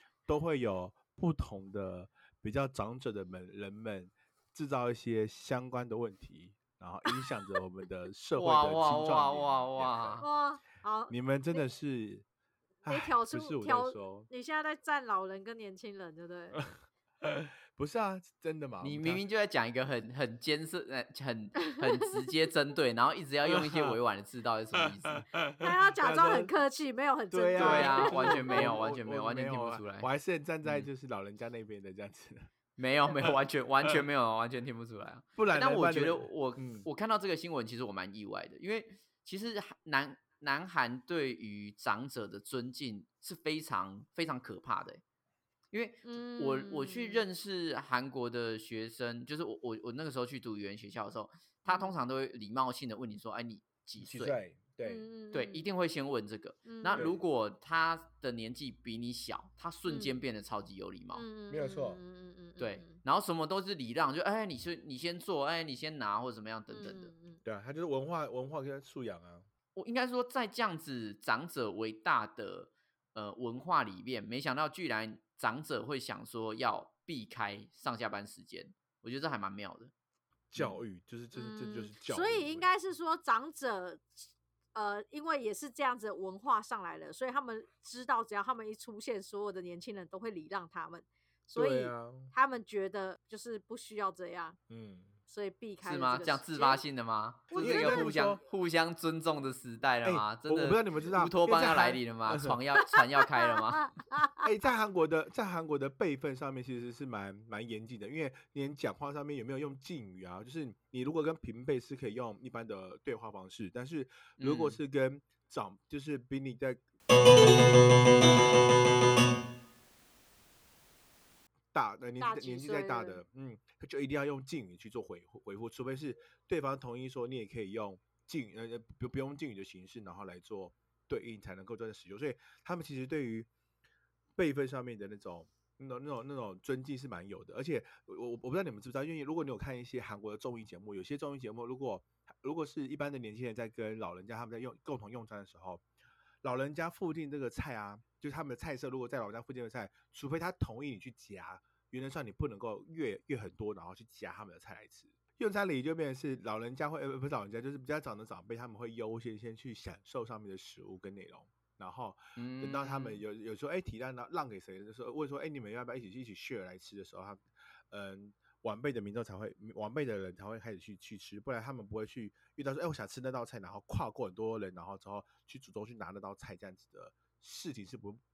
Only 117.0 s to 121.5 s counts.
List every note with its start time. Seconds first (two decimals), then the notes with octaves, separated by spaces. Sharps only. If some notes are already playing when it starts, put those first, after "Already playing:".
117.10 B2 C#5
117.25 B2 B4
117.37 A4
117.42 B2 F#4
117.58 B2
117.73 B2
117.90 B2
118.06 B2
118.21 B2 E4
118.37 B2
118.53 B2
118.69 B2
118.85 B2
119.01 B2
119.17 B2 C#5